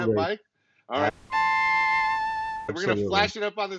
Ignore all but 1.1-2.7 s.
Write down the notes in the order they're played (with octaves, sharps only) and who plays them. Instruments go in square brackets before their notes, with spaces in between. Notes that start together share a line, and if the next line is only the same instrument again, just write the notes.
[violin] A5 [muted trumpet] C6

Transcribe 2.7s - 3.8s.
Absolutely. we're gonna flash it up on the